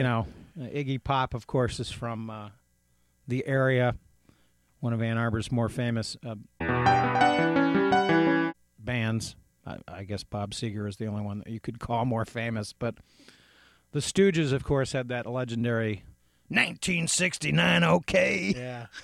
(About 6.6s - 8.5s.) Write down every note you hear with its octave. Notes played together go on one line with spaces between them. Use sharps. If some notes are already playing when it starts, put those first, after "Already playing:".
Already playing: E2
B2
G2 G5
B3
G5
D4 F#5
E3
C#4
G3
G3 F#5
E3
C#4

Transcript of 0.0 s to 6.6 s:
You know, Iggy Pop, of course, is from uh, the area, one of Ann Arbor's more famous uh,